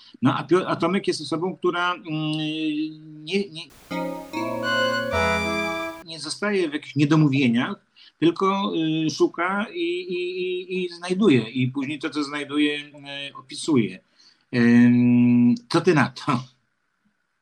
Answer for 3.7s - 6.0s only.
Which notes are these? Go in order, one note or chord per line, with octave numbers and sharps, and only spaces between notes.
F3 C#4 D#4
A#2 C4 D#4 E4 C#5
C5 F#6
F2 G#3 G#4 B4 E5 A#5 D6
E4